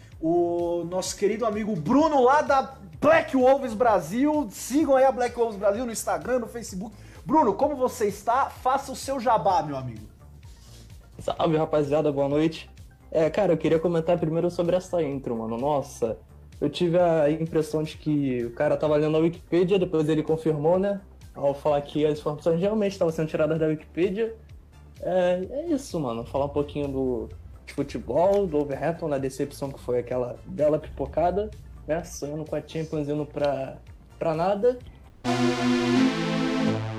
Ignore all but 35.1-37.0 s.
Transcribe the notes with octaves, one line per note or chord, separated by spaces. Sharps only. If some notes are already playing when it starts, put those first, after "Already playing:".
B2 B3 F4
E3 A3 C4
A2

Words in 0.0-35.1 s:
O nosso querido amigo Bruno lá da Black Wolves Brasil. Sigam aí a Black Wolves Brasil no Instagram, no Facebook. Bruno, como você está? Faça o seu jabá, meu amigo. Salve, rapaziada, boa noite. É, cara, eu queria comentar primeiro sobre essa intro, mano. Nossa, eu tive a impressão de que o cara tava lendo a Wikipedia, depois ele confirmou, né? Ao falar que as informações realmente estavam sendo tiradas da Wikipedia. É, é isso, mano. Falar um pouquinho do de futebol, do Overhampton, na decepção que foi aquela bela pipocada, né? Sonhando com a Champions indo pra, pra nada.